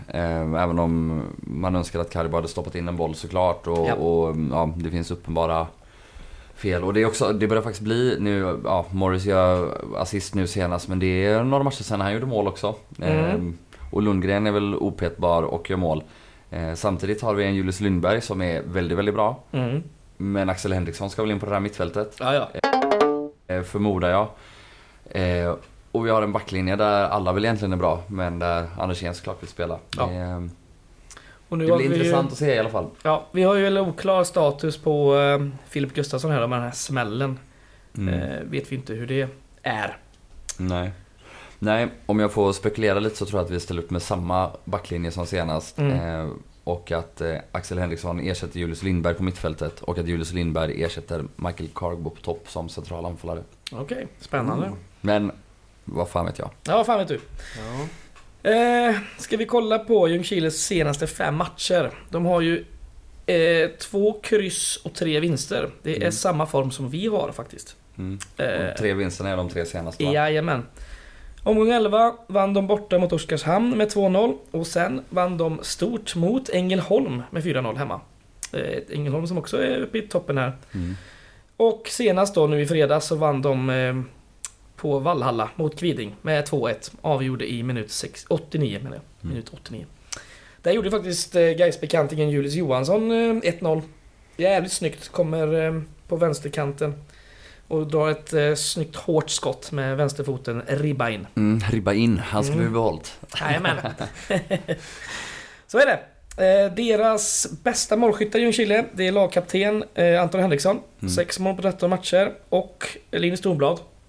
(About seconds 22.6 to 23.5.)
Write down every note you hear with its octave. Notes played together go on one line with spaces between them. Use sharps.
C#4
C4
C#3
G#3
D3